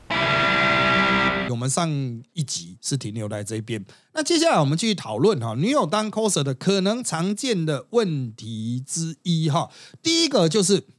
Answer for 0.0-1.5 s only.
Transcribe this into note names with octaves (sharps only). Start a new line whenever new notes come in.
G3 E4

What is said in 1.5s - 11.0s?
我们上 一集是停留在这边，那接下来我们继续讨论哈，女友当 coser 的可能常见的问题之一哈，第一个就是